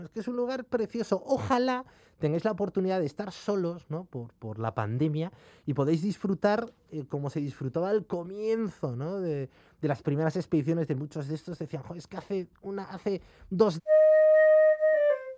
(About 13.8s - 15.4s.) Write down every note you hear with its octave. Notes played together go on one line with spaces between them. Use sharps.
D#5
D#5
D5
C5